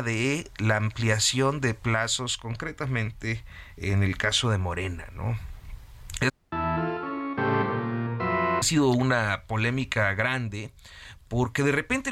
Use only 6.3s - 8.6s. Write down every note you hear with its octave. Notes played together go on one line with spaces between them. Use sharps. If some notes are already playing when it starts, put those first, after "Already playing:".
E2 E4 A5
F4 A4
C#4
A2 C#3 G3 A3 G4 C5
A#2
F2 F#3 B4 E5 C6